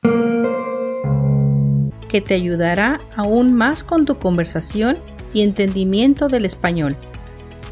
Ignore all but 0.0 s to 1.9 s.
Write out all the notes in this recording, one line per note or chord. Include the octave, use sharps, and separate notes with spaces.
A#3
C5
C#2